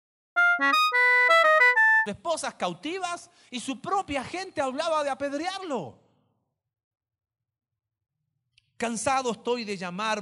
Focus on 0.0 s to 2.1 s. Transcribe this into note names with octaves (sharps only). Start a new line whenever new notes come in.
F5
C#4
D#6
B4
E5
D#5
B4
A5